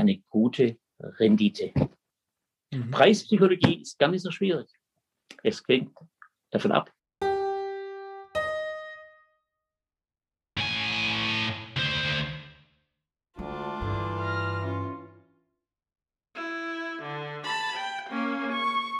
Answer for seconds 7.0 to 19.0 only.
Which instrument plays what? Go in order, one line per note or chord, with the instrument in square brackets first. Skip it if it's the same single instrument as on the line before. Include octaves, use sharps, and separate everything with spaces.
[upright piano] G4
D#5
[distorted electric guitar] A2 G#5
D2 C5
[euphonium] D2 [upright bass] G#3 [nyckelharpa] D4 F4
[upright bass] G2 [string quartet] D3 [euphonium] E3
[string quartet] F6 A#6
[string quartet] C#4 [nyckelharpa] F4
[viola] E4
D3
A5 B5
G5
A#3 C#4
C#6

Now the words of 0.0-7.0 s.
eine gute Rendite. Mhm. Preispsychologie ist gar nicht so schwierig. Es hängt davon ab,